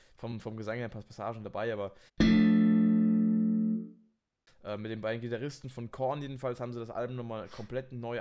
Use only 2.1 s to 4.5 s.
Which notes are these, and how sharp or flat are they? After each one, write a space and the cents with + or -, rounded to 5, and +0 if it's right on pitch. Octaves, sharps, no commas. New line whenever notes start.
F3 +25 A3 +5 D4 -5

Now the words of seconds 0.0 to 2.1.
vom, vom Gesang her ein paar Passagen dabei, aber